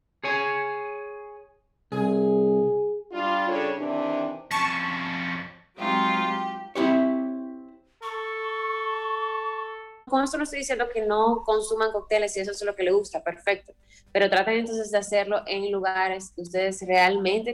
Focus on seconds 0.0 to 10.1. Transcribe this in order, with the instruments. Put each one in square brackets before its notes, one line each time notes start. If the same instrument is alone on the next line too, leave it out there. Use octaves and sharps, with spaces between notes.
[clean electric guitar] G#4 C#5 G#5
[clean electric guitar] C2 [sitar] G#4
[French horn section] G3 D4 F4
C#3 G3 D4 A4 C#5
C3 D#3 E3 D4
[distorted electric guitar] F2 C#4 [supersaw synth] A5 C#6
[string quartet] F#3 G#3 C4 D#4 F4 G4
G4
[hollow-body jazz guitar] C4 E4 G4 C#5
[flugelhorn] A4 [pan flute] C#6